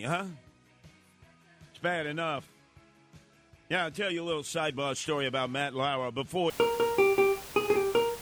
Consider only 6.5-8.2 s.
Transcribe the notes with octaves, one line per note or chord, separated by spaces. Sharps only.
A#4
A#4
G4
G4
G#4
G#4
G4
A#4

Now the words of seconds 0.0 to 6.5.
huh? It's bad enough. Yeah, I'll tell you a little sidebar story about Matt Lauer before